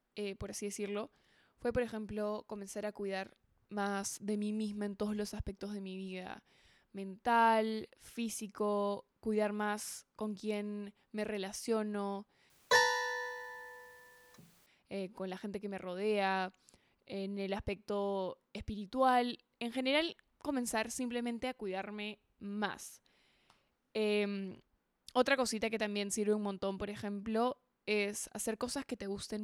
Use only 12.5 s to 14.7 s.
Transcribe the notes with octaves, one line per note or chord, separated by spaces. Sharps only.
B4 A5 A#5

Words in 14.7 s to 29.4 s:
eh, con la gente que me rodea, en el aspecto espiritual, en general comenzar simplemente a cuidarme más. Em, otra cosita que también sirve un montón, por ejemplo, es hacer cosas que te gusten